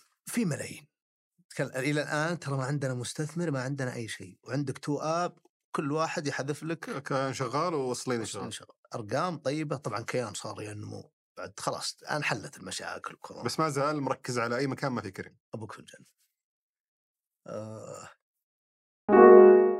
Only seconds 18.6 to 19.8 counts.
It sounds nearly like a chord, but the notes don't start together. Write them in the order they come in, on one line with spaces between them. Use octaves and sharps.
G#3 F#4 A#3